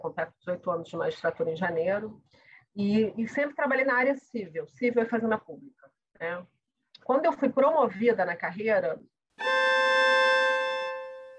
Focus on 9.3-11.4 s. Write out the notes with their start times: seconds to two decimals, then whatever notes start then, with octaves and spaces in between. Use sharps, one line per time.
9.40 C5 A5